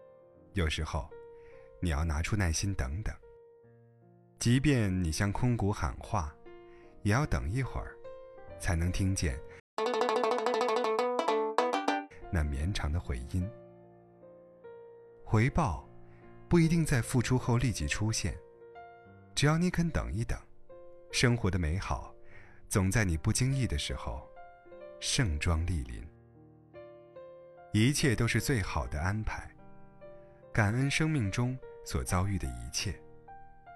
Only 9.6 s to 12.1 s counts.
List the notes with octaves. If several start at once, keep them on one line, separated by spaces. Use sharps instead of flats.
A3
B3
A3
B3
A3
B3
A3
B3
A3
B3
A3
B3
A3
B3
A3
B3
E4
A3 D4
B3 E4
D4 G4
D4 G4